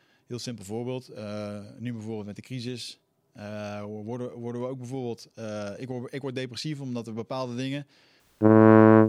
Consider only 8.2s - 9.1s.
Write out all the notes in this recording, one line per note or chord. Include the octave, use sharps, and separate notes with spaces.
A2